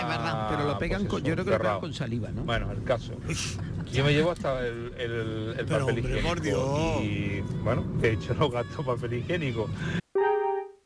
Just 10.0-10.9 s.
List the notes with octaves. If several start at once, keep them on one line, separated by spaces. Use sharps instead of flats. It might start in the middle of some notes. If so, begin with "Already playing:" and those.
G4 G#4 G5 A#5